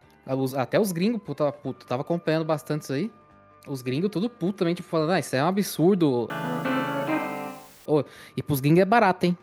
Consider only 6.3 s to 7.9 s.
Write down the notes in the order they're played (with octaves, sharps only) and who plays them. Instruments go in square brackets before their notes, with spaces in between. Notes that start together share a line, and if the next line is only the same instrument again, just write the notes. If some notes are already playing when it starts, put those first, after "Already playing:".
Already playing: [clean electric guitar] C#3 E3 A3 D4
[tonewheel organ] B3
[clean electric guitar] C#3 E3 A3 D4 [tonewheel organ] C4
[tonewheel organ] C#4
[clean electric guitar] D3 G3 C4 [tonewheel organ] D#4